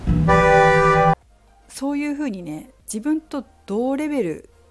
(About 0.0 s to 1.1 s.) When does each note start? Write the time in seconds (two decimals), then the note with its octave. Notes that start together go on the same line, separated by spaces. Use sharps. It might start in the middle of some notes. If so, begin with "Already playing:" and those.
0.07 D#3 E3
0.28 G4 B4 D5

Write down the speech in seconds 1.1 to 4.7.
そういうふうにね自分と同レベル